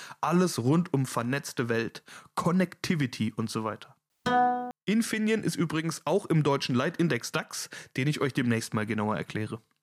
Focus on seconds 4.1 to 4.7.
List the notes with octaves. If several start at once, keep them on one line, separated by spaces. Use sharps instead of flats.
B3